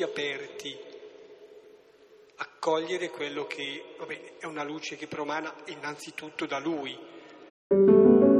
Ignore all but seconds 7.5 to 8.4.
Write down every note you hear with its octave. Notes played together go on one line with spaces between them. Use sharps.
G3
A3
B3
C#4